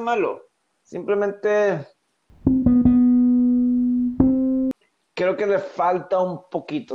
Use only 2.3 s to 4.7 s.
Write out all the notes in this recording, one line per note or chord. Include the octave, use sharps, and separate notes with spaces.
C4
B3
B3
C4